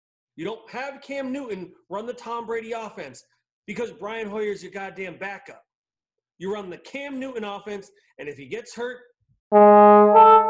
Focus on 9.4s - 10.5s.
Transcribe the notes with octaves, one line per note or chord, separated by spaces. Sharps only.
G#3
A4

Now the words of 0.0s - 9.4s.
You don't have Cam Newton run the Tom Brady offense because Brian Hoyer's your goddamn backup. You run the Cam Newton offense, and if he gets hurt,